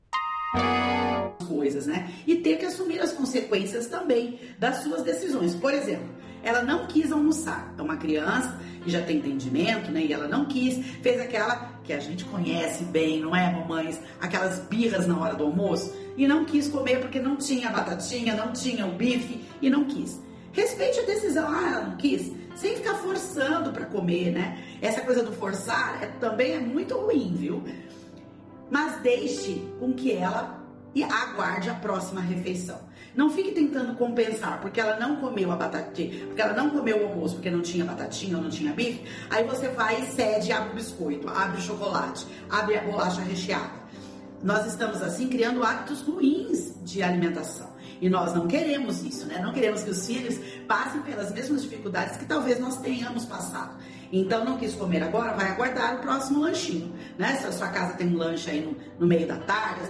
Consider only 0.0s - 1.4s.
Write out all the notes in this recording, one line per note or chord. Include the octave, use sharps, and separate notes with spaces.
A#5 C6 D#6
F#2 A#3 B3 E4 F#4 G#4 D5
A5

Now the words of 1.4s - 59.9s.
coisas, né? E ter que assumir as consequências também das suas decisões. Por exemplo, ela não quis almoçar. É uma criança que já tem entendimento, né? E ela não quis, fez aquela que a gente conhece bem, não é, mamães? Aquelas birras na hora do almoço. E não quis comer porque não tinha batatinha, não tinha o bife e não quis. Respeite a decisão. Ah, ela não quis sem ficar forçando para comer, né? Essa coisa do forçar é, também é muito ruim, viu? Mas deixe com que ela aguarde a próxima refeição. Não fique tentando compensar, porque ela não comeu a batatinha, porque ela não comeu o almoço, porque não tinha batatinha ou não tinha bife. Aí você vai e cede, abre o biscoito, abre o chocolate, abre a bolacha recheada. Nós estamos assim criando hábitos ruins de alimentação. E nós não queremos isso, né? Não queremos que os filhos passem pelas mesmas dificuldades que talvez nós tenhamos passado. Então, não quis comer agora, vai aguardar o próximo lanchinho, né? Se a sua casa tem um lanche aí no, no meio da tarde, às